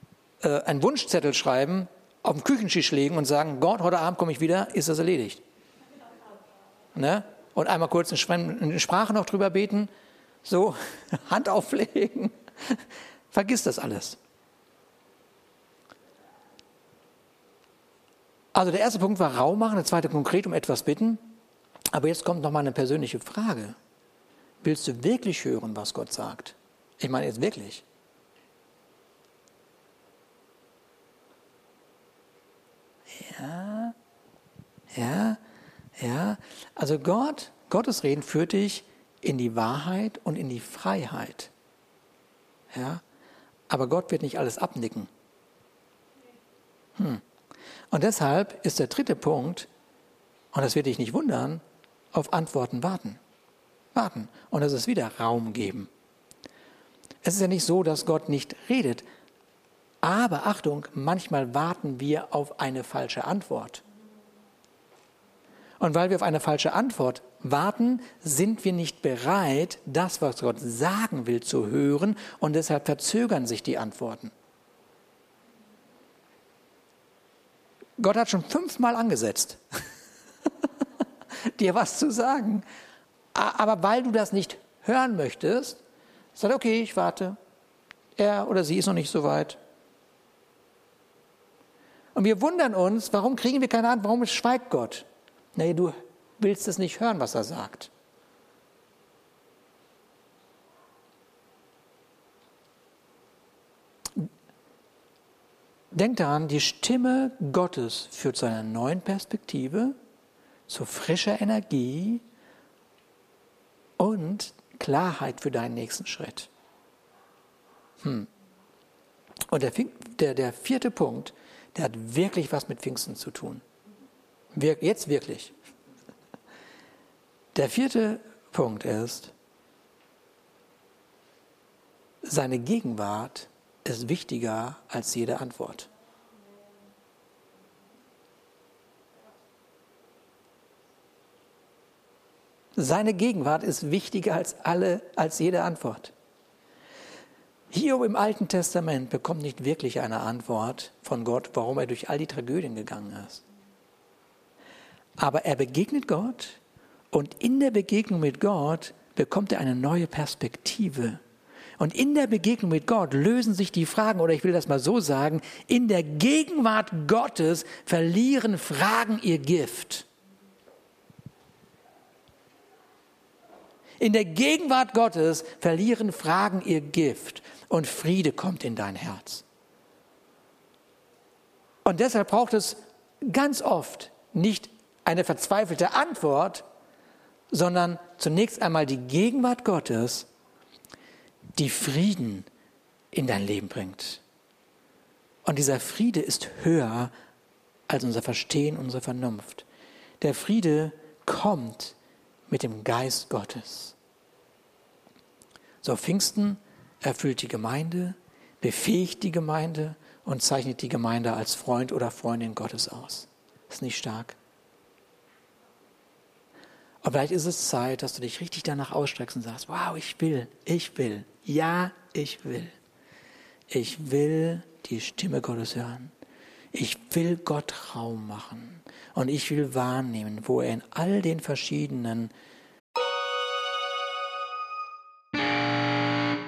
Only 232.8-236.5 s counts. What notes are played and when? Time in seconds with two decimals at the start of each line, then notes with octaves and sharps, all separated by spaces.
232.96 B4 C#5 F#5 A#5 D#6
235.34 D4 G#4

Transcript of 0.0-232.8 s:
äh, einen Wunschzettel schreiben, auf den Küchentisch legen und sagen, Gott, heute Abend komme ich wieder, ist das erledigt. Ne? Und einmal kurz in Sprache noch drüber beten, so, Hand auflegen. Vergiss das alles. Also der erste Punkt war Raum machen, der zweite konkret um etwas bitten. Aber jetzt kommt noch mal eine persönliche Frage. Willst du wirklich hören, was Gott sagt? Ich meine jetzt wirklich. Ja, ja, ja. Also Gott, Gottes Reden führt dich in die Wahrheit und in die Freiheit. Ja, aber Gott wird nicht alles abnicken. Hm. Und deshalb ist der dritte Punkt, und das wird dich nicht wundern, auf Antworten warten. Warten. Und es ist wieder Raum geben. Es ist ja nicht so, dass Gott nicht redet. Aber Achtung, manchmal warten wir auf eine falsche Antwort. Und weil wir auf eine falsche Antwort warten, sind wir nicht bereit, das, was Gott sagen will, zu hören und deshalb verzögern sich die Antworten. Gott hat schon fünfmal angesetzt, dir was zu sagen. Aber weil du das nicht hören möchtest, sagt okay, ich warte. Er oder sie ist noch nicht so weit. Und wir wundern uns, warum kriegen wir keine Antwort, warum schweigt Gott? Nee, du willst es nicht hören, was er sagt. Denk daran, die Stimme Gottes führt zu einer neuen Perspektive, zu frischer Energie und Klarheit für deinen nächsten Schritt. Hm. Und der, der, der vierte Punkt, der hat wirklich was mit Pfingsten zu tun. Wir, jetzt wirklich. Der vierte Punkt ist, seine Gegenwart ist wichtiger als jede Antwort. Seine Gegenwart ist wichtiger als alle, als jede Antwort. Hiob im Alten Testament bekommt nicht wirklich eine Antwort von Gott, warum er durch all die Tragödien gegangen ist. Aber er begegnet Gott und in der Begegnung mit Gott bekommt er eine neue Perspektive. Und in der Begegnung mit Gott lösen sich die Fragen, oder ich will das mal so sagen, in der Gegenwart Gottes verlieren Fragen ihr Gift. In der Gegenwart Gottes verlieren Fragen ihr Gift und Friede kommt in dein Herz. Und deshalb braucht es ganz oft nicht eine verzweifelte Antwort, sondern zunächst einmal die Gegenwart Gottes, die Frieden in dein Leben bringt. Und dieser Friede ist höher als unser Verstehen, unsere Vernunft. Der Friede kommt mit dem Geist Gottes. So Pfingsten erfüllt die Gemeinde, befähigt die Gemeinde und zeichnet die Gemeinde als Freund oder Freundin Gottes aus. Ist nicht stark? Aber vielleicht ist es Zeit, dass du dich richtig danach ausstreckst und sagst, wow, ich will, ich will, ja, ich will. Ich will die Stimme Gottes hören. Ich will Gott Raum machen. Und ich will wahrnehmen, wo er in all den verschiedenen